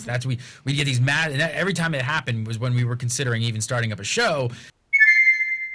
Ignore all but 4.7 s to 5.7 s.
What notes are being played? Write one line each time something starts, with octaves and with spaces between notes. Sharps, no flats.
C#7
A6
C7